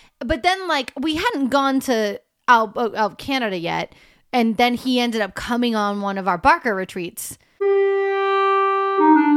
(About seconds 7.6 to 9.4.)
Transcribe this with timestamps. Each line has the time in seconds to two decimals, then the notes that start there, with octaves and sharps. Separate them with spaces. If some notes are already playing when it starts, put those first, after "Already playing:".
7.61 G4
8.99 D#4
9.15 D4